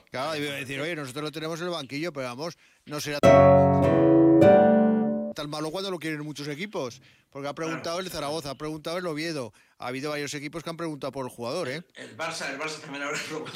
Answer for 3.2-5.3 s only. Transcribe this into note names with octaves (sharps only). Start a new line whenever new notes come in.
F#2 C#3 F#3 C#5 E5
E2 C#3 E3
D2 D3 G3 D5 F#5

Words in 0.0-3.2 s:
Claro, iba a decir, oye, nosotros lo tenemos en el banquillo, pero vamos, no será